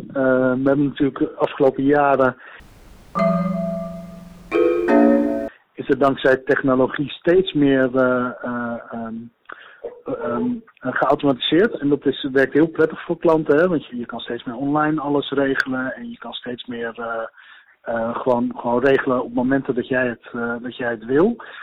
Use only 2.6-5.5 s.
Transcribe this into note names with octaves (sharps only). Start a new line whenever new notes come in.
F3 G3 E5
E4 F4 G#4 A4 B4
A#3 C#4 D4 G#4 C#5 E5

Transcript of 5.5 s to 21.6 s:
is er dankzij technologie steeds meer um, um, geautomatiseerd. En dat is, werkt heel prettig voor klanten, hè, want je, je kan steeds meer online alles regelen en je kan steeds meer uh, gewoon, gewoon regelen op momenten dat jij het, uh, dat jij het wil.